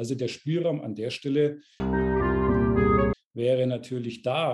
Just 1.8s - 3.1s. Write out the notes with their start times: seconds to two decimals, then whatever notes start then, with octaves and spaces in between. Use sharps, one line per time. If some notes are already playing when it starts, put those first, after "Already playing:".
Already playing: C2
1.92 G3 D#4
2.15 G4
2.20 C2 F4
2.40 F4
2.48 A#2 G4
2.76 C2 G#4
2.97 C#5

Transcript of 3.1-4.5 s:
wäre natürlich da.